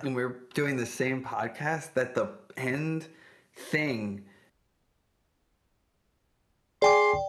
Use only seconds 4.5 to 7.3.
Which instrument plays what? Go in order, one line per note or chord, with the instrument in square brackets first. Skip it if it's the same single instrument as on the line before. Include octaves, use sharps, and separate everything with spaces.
[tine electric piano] G#4 G#5 D6 [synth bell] D5 G5 [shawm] C6